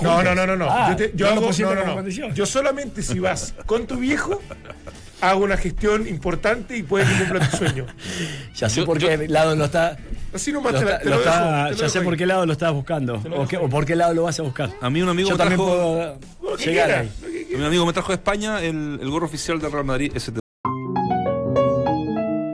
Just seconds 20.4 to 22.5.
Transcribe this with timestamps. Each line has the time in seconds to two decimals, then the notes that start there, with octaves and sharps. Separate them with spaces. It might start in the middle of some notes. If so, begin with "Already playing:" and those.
20.65 C3 C6
20.85 F#3
20.96 G#5
21.05 E1
21.10 F#5
21.26 E1 C#5
21.46 C3
21.56 C#5
21.66 E1
21.86 D#3 G#5
22.06 A3
22.16 E5
22.27 D#3